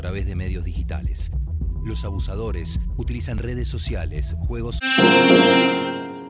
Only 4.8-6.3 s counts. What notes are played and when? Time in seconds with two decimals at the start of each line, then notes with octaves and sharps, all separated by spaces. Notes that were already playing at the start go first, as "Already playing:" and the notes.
Already playing: C4
4.98 C#3 F#3 A#3 F4 C5
5.29 C#3 F#3 A#3 F4 C5